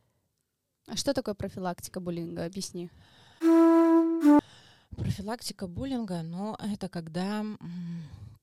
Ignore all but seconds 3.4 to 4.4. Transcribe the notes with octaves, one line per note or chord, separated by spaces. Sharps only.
E4
D4